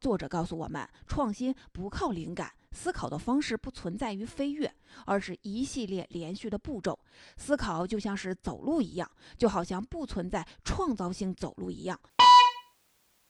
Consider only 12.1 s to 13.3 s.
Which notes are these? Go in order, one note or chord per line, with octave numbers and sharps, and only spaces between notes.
B4